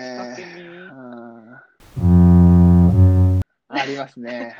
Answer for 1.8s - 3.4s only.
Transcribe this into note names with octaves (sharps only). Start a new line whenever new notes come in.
F2
F#2